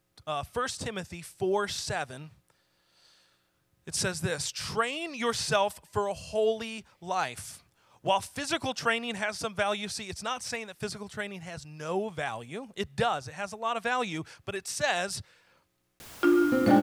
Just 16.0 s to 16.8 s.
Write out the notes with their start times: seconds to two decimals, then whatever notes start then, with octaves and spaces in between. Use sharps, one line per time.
16.23 D4 F4
16.52 C4
16.66 G#3 D4 D#4 C5 G5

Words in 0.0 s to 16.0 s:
uh, 1 Timothy 4 7. It says this train yourself for a holy life. While physical training has some value, see, it's not saying that physical training has no value. It does, it has a lot of value, but it says,